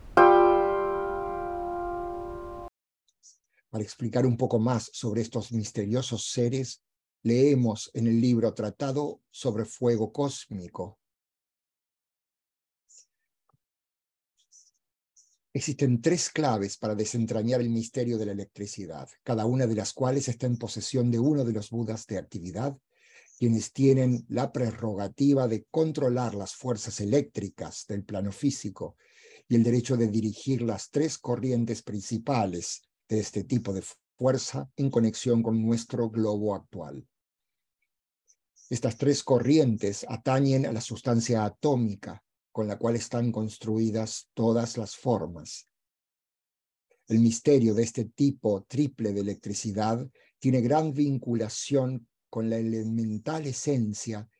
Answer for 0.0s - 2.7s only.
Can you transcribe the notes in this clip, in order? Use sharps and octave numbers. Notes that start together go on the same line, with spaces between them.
G3 F4 G5 E6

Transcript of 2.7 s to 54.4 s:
para explicar un poco más sobre estos misteriosos seres, leemos en el libro Tratado sobre Fuego Cósmico. Existen tres claves para desentrañar el misterio de la electricidad, cada una de las cuales está en posesión de uno de los budas de actividad, quienes tienen la prerrogativa de controlar las fuerzas eléctricas del plano físico y el derecho de dirigir las tres corrientes principales de este tipo de fuerza en conexión con nuestro globo actual. Estas tres corrientes atañen a la sustancia atómica con la cual están construidas todas las formas. El misterio de este tipo triple de electricidad tiene gran vinculación con la elemental esencia,